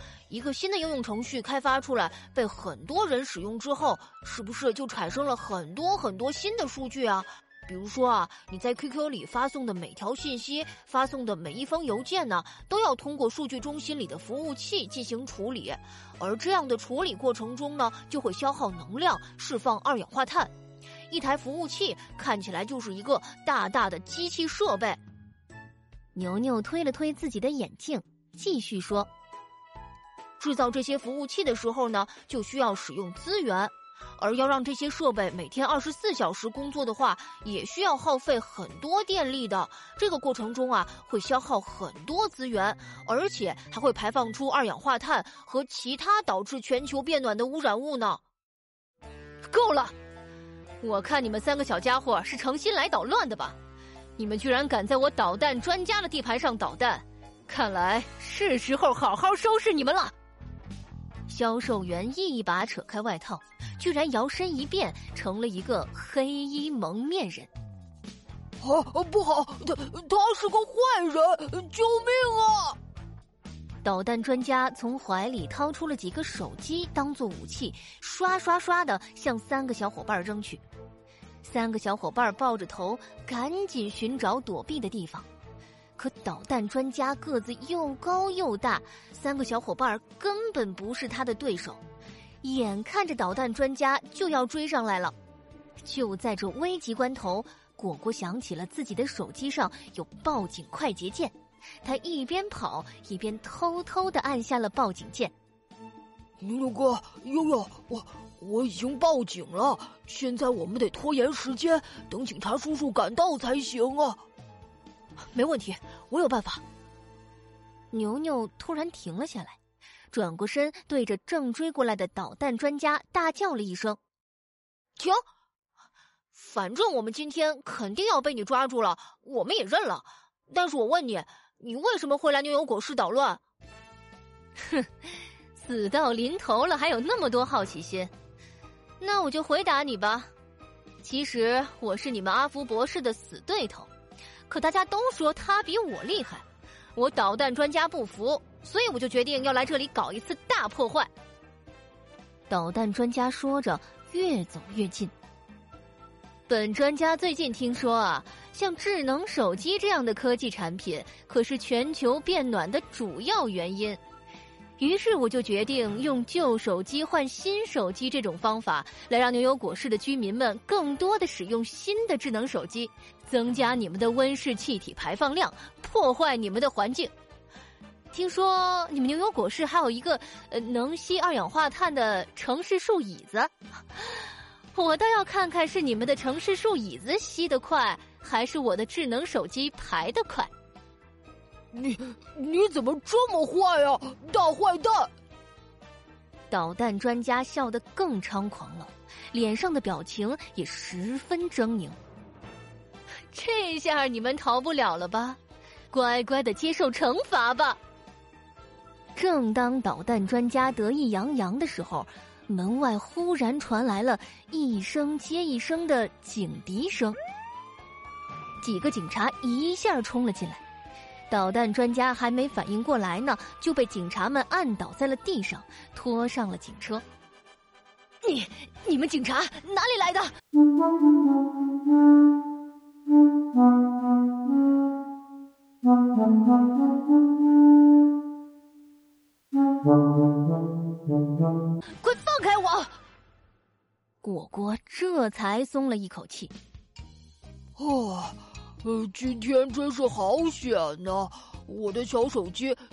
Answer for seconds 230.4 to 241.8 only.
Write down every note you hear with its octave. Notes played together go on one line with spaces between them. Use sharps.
D4
E4
D4
C#4
C#4
D4
D4
B3
B3
C#4
B3
A3
B3
C#4
D4
D4
C#4
D3
D3
E3
E3
D3
E3